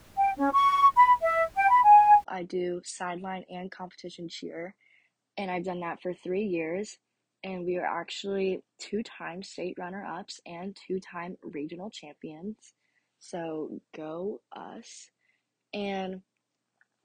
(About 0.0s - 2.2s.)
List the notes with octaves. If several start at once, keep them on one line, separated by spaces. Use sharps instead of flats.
G5
C#4
C#6
B5
E5
G5
B5
G#5